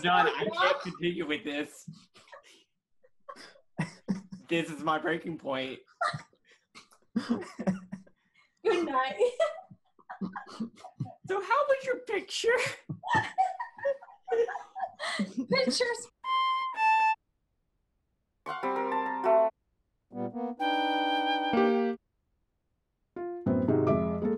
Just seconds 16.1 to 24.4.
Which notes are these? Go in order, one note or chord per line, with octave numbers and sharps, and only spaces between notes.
C6
A5
F5 F#5 C6 C#6
G3 C4
A#4
A5
A#5
A3 F#4
A#2 G3 B3
A#3 B3
D4 D#4 B4 G5
A#3 G4
F4
F#2 A2 B3 C4
G#2 C3 D#3 G#3 D#4 F#4
F2 G#3 E5 D6
G#3 A#3 A4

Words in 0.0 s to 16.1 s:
done. I sorry, can't continue with this. this is my breaking point. Good night. So, how was your picture? Pictures,